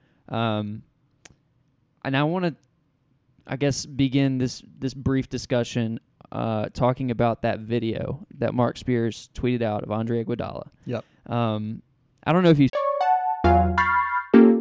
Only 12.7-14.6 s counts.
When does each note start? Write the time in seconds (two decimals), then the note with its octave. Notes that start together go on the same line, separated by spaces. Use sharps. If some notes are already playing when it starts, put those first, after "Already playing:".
12.73 C#5 D5 C#6
13.01 F#5 A5
13.44 E2 F#3 F4 F5 G#5
13.78 B5 C#6 F6 G6 A6 C7
14.33 A#3 C#4 F4 G4 A4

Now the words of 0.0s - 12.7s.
Um, and I want to, I guess, begin this this brief discussion uh, talking about that video that Marc Spears tweeted out of Andre Iguodala. Yep. Um, I don't know if you've